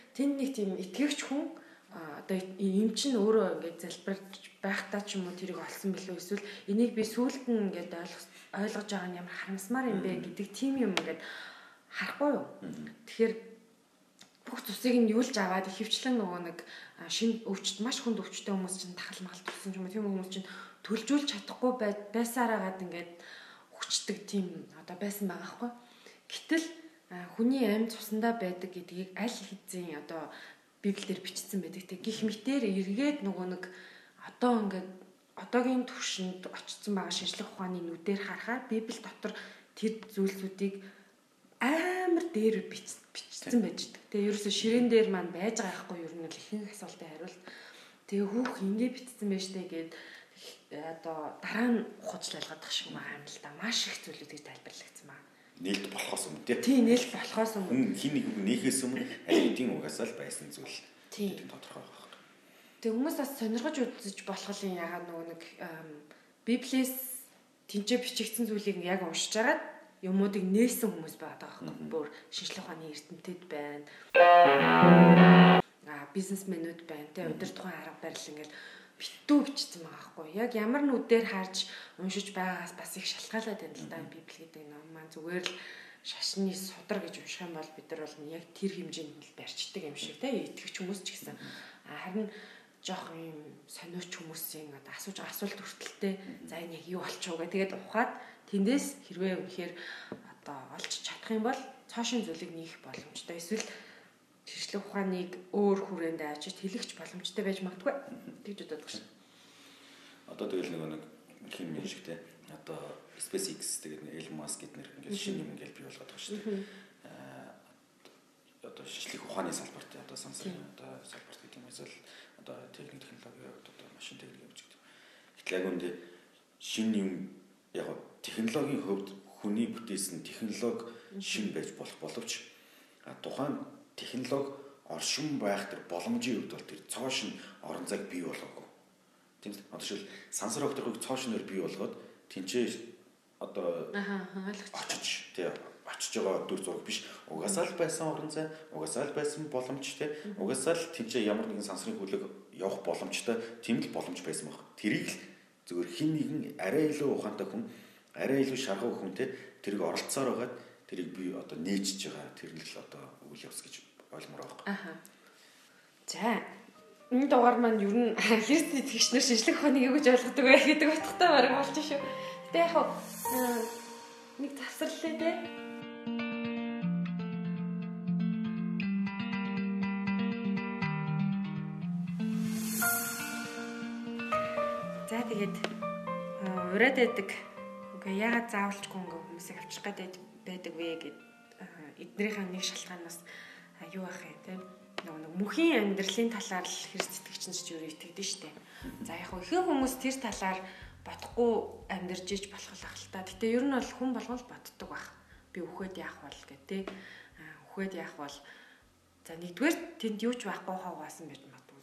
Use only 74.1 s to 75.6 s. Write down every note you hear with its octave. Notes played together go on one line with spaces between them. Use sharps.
C5 F5
C#3
E2
F3 F#3
F2 F#4